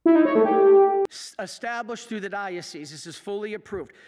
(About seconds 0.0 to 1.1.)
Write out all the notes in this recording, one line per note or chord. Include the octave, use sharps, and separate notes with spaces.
E4
D#4
C#5
A3
G4